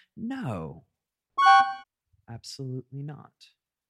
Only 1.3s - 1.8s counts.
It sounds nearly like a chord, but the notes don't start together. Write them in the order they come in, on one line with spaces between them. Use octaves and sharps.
C#6 F#6 G5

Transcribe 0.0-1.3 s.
no,